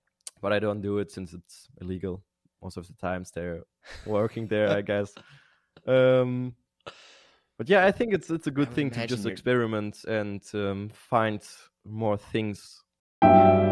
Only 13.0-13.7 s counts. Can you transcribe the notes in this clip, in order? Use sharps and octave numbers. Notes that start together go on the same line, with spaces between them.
G2 F#3 E5 G5